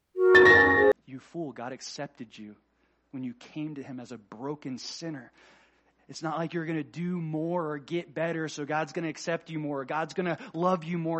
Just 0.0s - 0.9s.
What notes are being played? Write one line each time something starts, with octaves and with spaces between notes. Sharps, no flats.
F#4 A#4
A6
C#4 A#6
G#4 C5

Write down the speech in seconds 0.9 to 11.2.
You fool, God accepted you when you came to Him as a broken sinner. It's not like you're going to do more or get better, so God's going to accept you more. God's going to love you more.